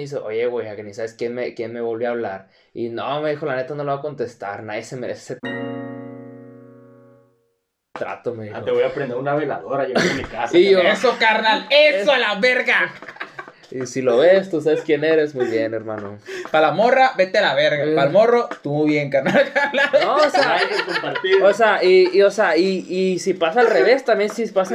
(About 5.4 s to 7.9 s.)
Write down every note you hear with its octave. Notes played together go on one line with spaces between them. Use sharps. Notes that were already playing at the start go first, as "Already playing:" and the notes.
B2 A#3 C#4 A#6 B6 F7